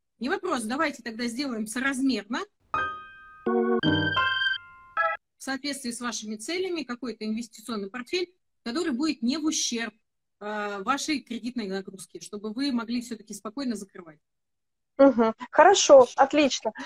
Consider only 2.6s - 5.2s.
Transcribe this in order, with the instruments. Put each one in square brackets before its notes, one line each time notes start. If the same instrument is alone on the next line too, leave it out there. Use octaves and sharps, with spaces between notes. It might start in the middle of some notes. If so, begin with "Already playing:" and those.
[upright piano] D#6 G6
[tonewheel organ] A#3 F#4
[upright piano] G2 D#3 [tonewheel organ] G6
[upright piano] C6 F6 E7
[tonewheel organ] E5 G#5